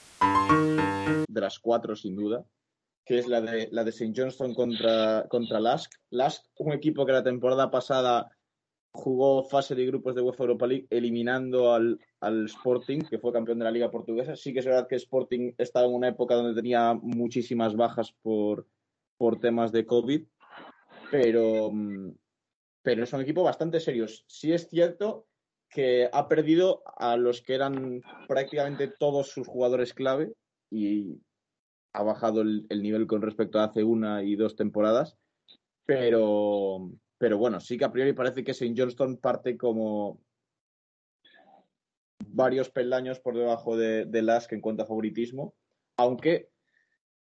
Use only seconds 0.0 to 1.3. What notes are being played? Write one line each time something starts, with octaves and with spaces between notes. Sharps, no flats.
G2 B5
C6
D#3 C#6
G2
D#3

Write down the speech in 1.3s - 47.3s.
de las cuatro, sin duda, que es la de, la de St. Johnston contra, contra Lask. Lask, un equipo que la temporada pasada jugó fase de grupos de UEFA Europa League eliminando al, al, Sporting, que fue campeón de la Liga Portuguesa. Sí que es verdad que Sporting estaba en una época donde tenía muchísimas bajas por, por temas de COVID, pero, pero es un equipo bastante serio. Sí es cierto que ha perdido a los que eran prácticamente todos sus jugadores clave y ha bajado el, el nivel con respecto a hace una y dos temporadas, pero pero bueno, sí que a priori parece que St. Johnston parte como varios peldaños por debajo de, de Lask en cuanto a favoritismo, aunque